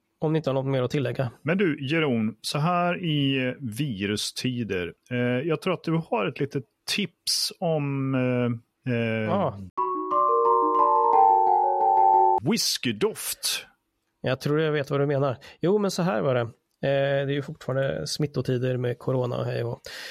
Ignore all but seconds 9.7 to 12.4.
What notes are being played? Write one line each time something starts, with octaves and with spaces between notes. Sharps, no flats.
F#4 B5 C#6
D#4
D5 C6 D6
A#4
F#4 A#5 C6
D#4
C6
D5 A5 B5
A#4 B5
A#5
A4 G5 A5
F#4
F#4 F#5 G#5
C#5
A4 G5 A5
F#4 G5 A5
F#4 G5 A5